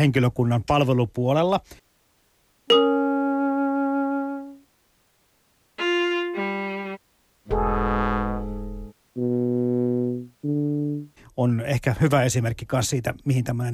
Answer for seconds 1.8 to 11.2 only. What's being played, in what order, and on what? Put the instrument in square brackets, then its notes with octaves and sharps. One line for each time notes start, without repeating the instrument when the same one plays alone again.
[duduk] C#4 [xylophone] A#4 D#6
[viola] F4
G3
[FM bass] E1 [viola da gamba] G#2 [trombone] B2 [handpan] G#4 A4
[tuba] B2
D3